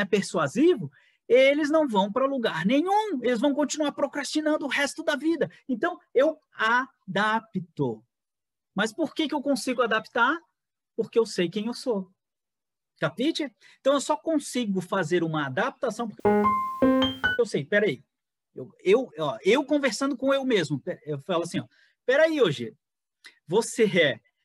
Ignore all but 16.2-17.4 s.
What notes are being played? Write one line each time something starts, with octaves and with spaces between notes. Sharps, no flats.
G#3
C6
C4
G7
F#6